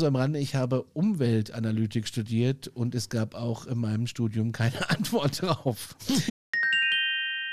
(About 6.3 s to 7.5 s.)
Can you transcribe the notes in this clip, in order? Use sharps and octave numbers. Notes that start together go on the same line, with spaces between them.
A#6
G6
F7
D#7
G7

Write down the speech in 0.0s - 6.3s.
so am Rande, ich habe Umweltanalytik studiert und es gab auch in meinem Studium keine Antwort drauf.